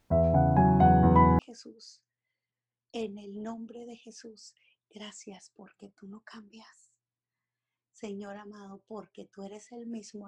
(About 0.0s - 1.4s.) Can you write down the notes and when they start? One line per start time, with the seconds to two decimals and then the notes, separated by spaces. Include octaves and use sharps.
0.10 E2 E5
0.33 C#3 F#5
0.56 F#3 G#5
0.80 E2 F#5
1.03 E2
1.16 B5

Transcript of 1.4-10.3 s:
Jesús, en el nombre de Jesús, gracias porque tú no cambias. Señor amado, porque tú eres el mismo